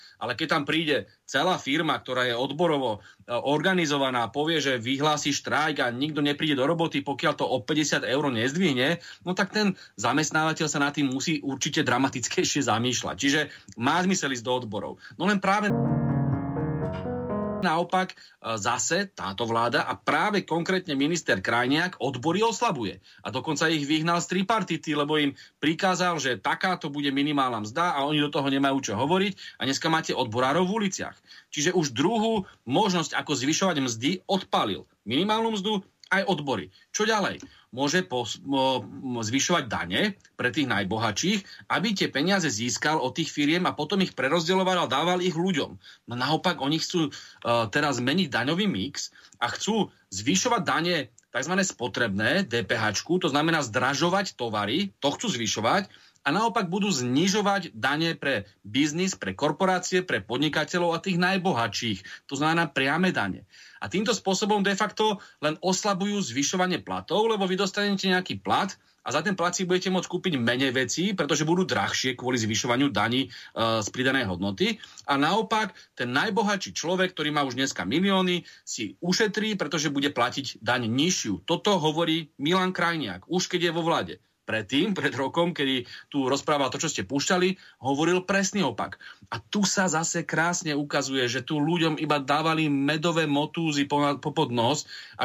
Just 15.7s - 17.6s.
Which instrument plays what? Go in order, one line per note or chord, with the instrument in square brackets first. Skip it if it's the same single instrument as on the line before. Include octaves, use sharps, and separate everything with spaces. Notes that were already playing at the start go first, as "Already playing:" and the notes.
Already playing: [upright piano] F1 C#3 [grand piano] A#3
[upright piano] D#2
C#3
C#3
D#2
F#2
B3
G#3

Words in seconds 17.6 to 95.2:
naopak e, zase táto vláda a práve konkrétne minister Krajniak odbory oslabuje. A dokonca ich vyhnal z tripartity, lebo im prikázal, že takáto bude minimálna mzda a oni do toho nemajú čo hovoriť a dneska máte odborárov v uliciach. Čiže už druhú možnosť, ako zvyšovať mzdy, odpalil. Minimálnu mzdu aj odbory. Čo ďalej? Môže pos- mo- zvyšovať dane pre tých najbohatších, aby tie peniaze získal od tých firiem a potom ich prerozdeľoval a dával ich ľuďom. No naopak, oni chcú uh, teraz zmeniť daňový mix a chcú zvyšovať dane tzv. spotrebné, DPH, to znamená zdražovať tovary, to chcú zvyšovať, a naopak budú znižovať dane pre biznis, pre korporácie, pre podnikateľov a tých najbohatších. To znamená priame dane. A týmto spôsobom de facto len oslabujú zvyšovanie platov, lebo vy dostanete nejaký plat a za ten plat si budete môcť kúpiť menej vecí, pretože budú drahšie kvôli zvyšovaniu daní e, z pridanej hodnoty. A naopak, ten najbohatší človek, ktorý má už dneska milióny, si ušetrí, pretože bude platiť daň nižšiu. Toto hovorí Milan Krajniak, už keď je vo vlade predtým, pred rokom, kedy tu rozprával to, čo ste púšťali, hovoril presný opak. A tu sa zase krásne ukazuje, že tu ľuďom iba dávali medové motúzy popod nos a